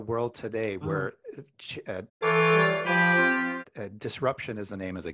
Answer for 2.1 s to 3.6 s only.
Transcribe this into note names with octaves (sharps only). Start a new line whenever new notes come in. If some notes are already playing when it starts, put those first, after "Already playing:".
E3 F4 A4 C#5 D6
G3
F3 G4 G#5 B5
C4 F4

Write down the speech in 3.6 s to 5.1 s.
uh, disruption is the name of the